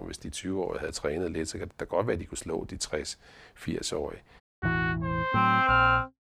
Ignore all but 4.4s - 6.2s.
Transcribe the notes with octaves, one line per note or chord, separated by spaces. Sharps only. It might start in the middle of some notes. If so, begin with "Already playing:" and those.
E1 A1 E3 F#4
C5
A2 F#3 C4
A#1 F6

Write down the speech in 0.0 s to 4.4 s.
at hvis de 20 år havde trænet lidt, så kan det da godt være, at de kunne slå de 60-80-årige.